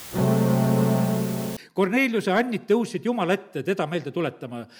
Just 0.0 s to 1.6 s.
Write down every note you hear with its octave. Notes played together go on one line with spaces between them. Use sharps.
C3 F#3 G#3 A3 C4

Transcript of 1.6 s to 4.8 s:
Korneliuse annid tõusid Jumala ette teda meelde tuletama